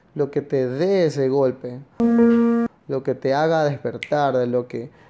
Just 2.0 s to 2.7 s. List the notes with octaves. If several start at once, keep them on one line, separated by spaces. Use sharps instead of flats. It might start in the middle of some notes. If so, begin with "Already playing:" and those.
Already playing: A#3
A#4